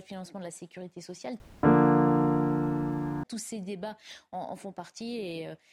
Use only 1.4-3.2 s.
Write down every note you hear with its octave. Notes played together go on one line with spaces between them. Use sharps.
D3 F3 A#3